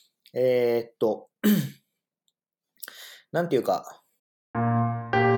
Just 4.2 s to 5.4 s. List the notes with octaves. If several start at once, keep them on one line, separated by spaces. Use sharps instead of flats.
A#2
A#2 G4